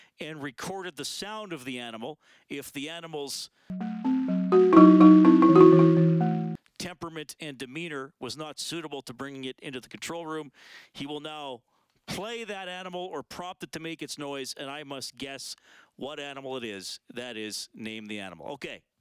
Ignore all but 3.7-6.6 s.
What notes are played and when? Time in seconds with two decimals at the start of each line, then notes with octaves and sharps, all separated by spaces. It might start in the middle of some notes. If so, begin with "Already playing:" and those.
Already playing: F#3
3.81 A3
4.05 C4
4.28 F#3
4.52 A3 F#4
4.73 E4
4.77 F#3 D#4
5.00 F#3 D#4
5.25 C4 E4
5.42 E4
5.49 E3
5.56 F#4
5.61 E4
5.73 E3
5.79 E4
5.97 E3
6.21 A3